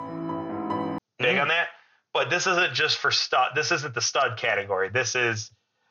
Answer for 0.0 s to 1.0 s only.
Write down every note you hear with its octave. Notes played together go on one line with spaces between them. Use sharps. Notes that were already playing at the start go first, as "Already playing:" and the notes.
Already playing: A1 B5
E3
A1 B5
G#2
A1 B5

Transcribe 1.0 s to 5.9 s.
big Mhm. on that, but this isn't just for stud. This isn't the stud category. This is